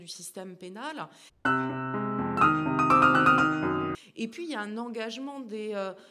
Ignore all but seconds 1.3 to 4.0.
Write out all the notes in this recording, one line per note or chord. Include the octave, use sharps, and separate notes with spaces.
C3 E6 F#6
C3
G#3
F2
E6
D#3 D#6 F6
C3
D#6
C4 D6 E6
D#6 F6
D#3 E6 F#6
D#6 F6
D#3 D#6 F6
F#2